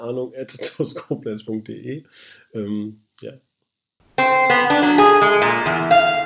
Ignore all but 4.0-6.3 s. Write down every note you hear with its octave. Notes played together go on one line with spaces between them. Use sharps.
C4
B3
D4
F#3
G#4
G#3
A#2
E2
F5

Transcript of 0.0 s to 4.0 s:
Ahnung, at ähm, ja.